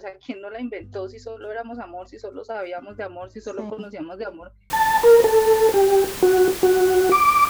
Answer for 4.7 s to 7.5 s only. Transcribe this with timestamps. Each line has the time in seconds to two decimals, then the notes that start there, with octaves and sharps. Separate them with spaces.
4.73 A5
5.03 A#4
5.24 A4
5.74 G4
6.23 F#4
6.63 F#4
7.12 D6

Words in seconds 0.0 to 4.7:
O sea, ¿quién no la inventó si solo éramos amor, si solo sabíamos de amor, si solo conocíamos de amor?